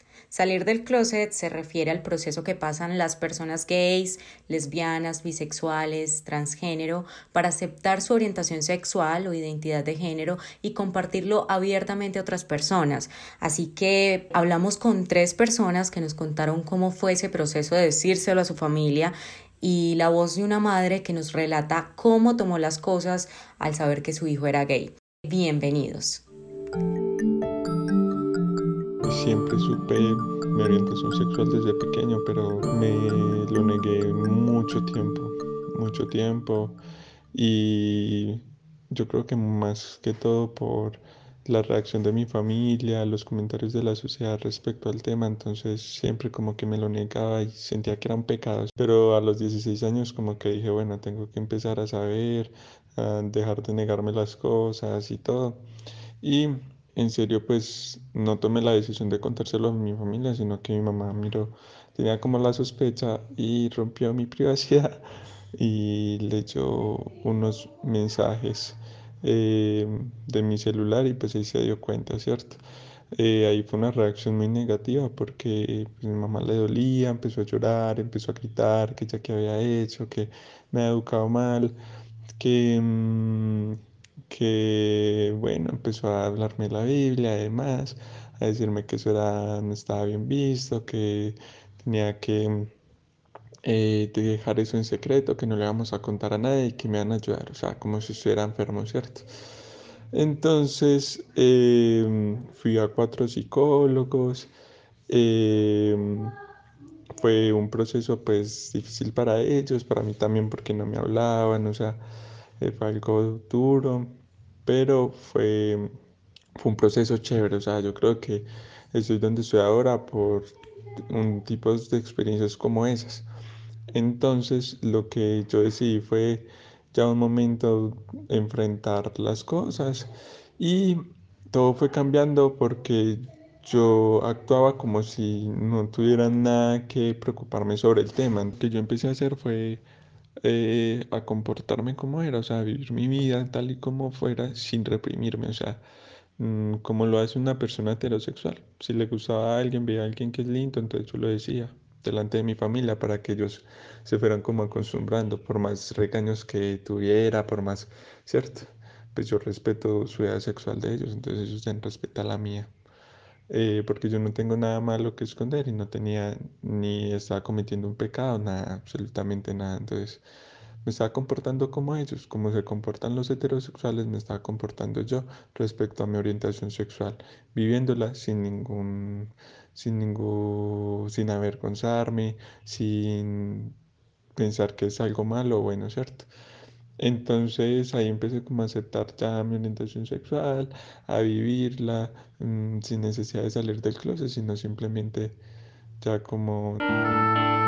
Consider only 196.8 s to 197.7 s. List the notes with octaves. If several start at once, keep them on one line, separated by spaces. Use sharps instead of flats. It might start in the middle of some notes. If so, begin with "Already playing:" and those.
Already playing: D4 A#4
A2
A4
A2
D4 A4